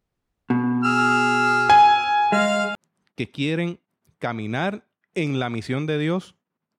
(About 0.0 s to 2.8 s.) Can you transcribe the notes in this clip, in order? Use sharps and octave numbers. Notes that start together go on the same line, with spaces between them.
B2
G#4 E6 F6
G#5
G#3 F5 F6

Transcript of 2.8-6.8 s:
que quieren caminar en la misión de Dios